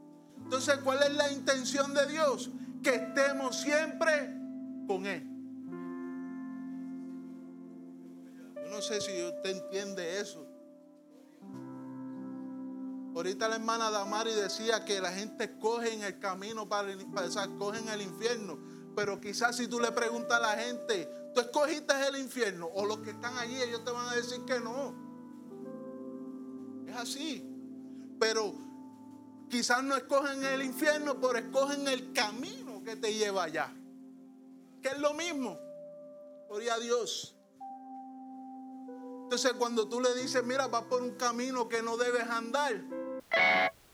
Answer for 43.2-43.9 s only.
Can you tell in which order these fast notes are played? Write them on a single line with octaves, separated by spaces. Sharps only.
E5 C#5 F#5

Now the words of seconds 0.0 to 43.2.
Entonces, ¿cuál es la intención de Dios? Que estemos siempre con Él. No sé si usted entiende eso. Ahorita la hermana Damari decía que la gente escoge en el camino para, escoger en el infierno. Pero quizás si tú le preguntas a la gente, ¿tú escogiste el infierno? O los que están allí, ellos te van a decir que no. Es así. Pero quizás no escogen el infierno, pero escogen el camino que te lleva allá. Que es lo mismo. Gloria a Dios. Entonces cuando tú le dices, mira, vas por un camino que no debes andar,